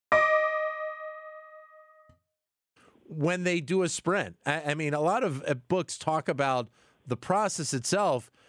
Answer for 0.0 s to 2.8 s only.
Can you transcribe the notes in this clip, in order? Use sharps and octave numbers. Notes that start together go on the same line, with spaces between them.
D#5 D6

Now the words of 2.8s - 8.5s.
when they do a sprint. I, I mean, a lot of uh, books talk about the process itself.